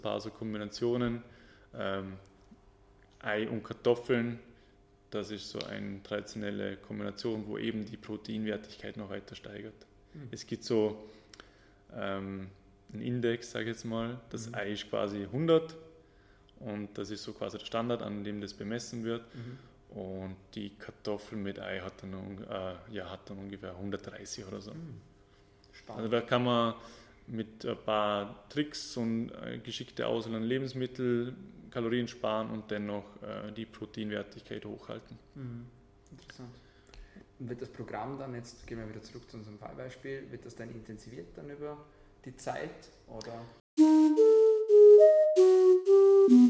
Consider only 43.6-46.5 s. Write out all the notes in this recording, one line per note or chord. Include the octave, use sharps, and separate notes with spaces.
D#4
A4
G#4
D#5
F#4
G4
B3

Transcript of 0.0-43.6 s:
paar so Kombinationen. Ähm, Ei und Kartoffeln, das ist so eine traditionelle Kombination, wo eben die Proteinwertigkeit noch weiter steigert. Mhm. Es gibt so ähm, einen Index, sage ich jetzt mal. Das mhm. Ei ist quasi 100 und das ist so quasi der Standard, an dem das bemessen wird. Mhm. Und die Kartoffel mit Ei hat dann, äh, ja, hat dann ungefähr 130 oder so. Mhm. Also da kann man mit ein paar Tricks und äh, geschickte Auswahl an Lebensmitteln Kalorien sparen und dennoch äh, die Proteinwertigkeit hochhalten. Mhm. Interessant. Und wird das Programm dann, jetzt gehen wir wieder zurück zu unserem Fallbeispiel, wird das dann intensiviert dann über die Zeit? Oder